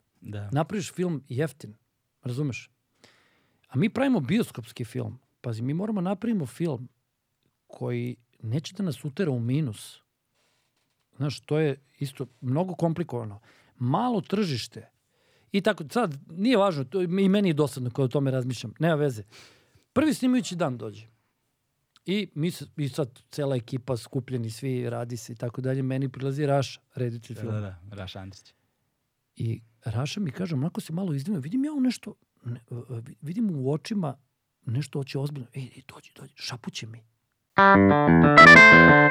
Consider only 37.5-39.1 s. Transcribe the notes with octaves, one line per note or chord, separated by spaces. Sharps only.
G3
G2
D3
E2
D3
E2 E5
D5
A3 C5
E2
D3